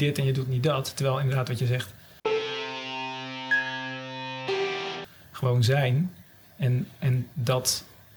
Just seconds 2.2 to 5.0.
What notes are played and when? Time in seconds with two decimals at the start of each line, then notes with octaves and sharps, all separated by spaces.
2.25 C3 A4
3.51 G#6
4.48 E2 G3 G4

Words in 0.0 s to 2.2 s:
dit en je doet niet dat. Terwijl inderdaad wat je zegt,